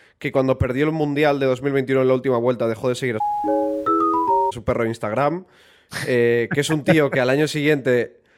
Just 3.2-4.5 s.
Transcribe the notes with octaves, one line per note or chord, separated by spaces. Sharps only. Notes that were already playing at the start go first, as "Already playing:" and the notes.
Already playing: G#5
D#4 G#4 C#5
E4 G#4 B4 E6
D#6
B5
G4 C#5 A#5